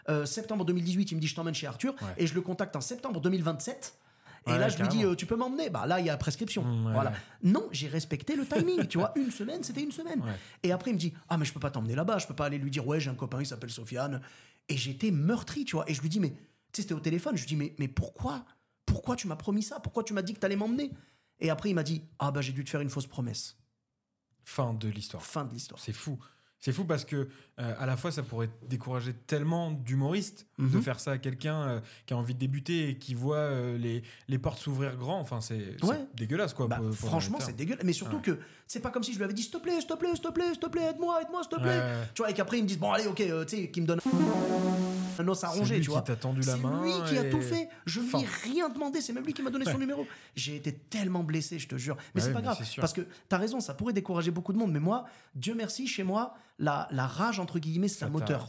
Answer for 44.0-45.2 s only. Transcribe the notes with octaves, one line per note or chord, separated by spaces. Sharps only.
C4
F3
D#4
A3
F#3